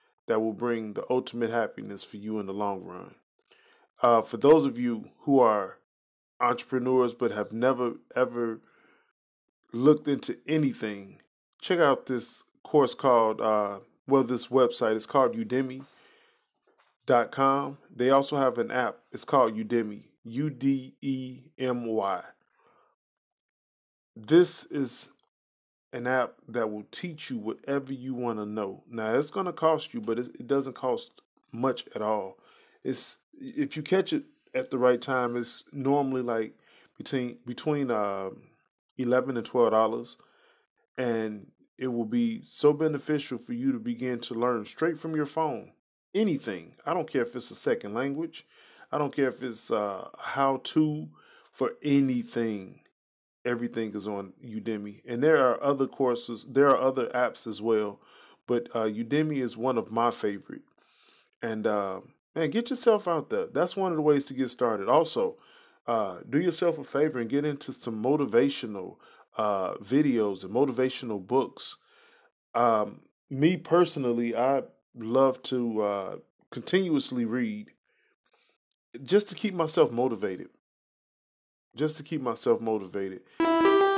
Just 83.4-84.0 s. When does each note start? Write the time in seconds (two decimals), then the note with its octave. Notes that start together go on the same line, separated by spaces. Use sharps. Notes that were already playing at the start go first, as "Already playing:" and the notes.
Already playing: E4
83.65 G4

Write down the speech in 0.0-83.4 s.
that will bring the ultimate happiness for you in the long run. Uh, for those of you who are entrepreneurs but have never ever looked into anything, check out this course called, uh, well, this website is called Udemy.com. They also have an app. It's called Udemy. U D E M Y. This is an app that will teach you whatever you want to know. Now it's going to cost you, but it doesn't cost much at all. It's if you catch it at the right time, it's normally like between between uh, eleven and twelve dollars, and it will be so beneficial for you to begin to learn straight from your phone anything. I don't care if it's a second language. I don't care if it's uh, how to for anything. Everything is on Udemy, and there are other courses. There are other apps as well, but uh, Udemy is one of my favorite. And uh, man, get yourself out there. That's one of the ways to get started. Also, uh, do yourself a favor and get into some motivational uh, videos and motivational books. Um, me personally, I love to uh, continuously read just to keep myself motivated. Just to keep myself motivated.